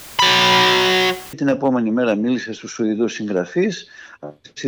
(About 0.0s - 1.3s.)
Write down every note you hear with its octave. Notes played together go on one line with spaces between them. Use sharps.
F#3 B5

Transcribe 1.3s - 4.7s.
την επόμενη μέρα μίλησε στους Σουηδούς συγγραφείς. Οι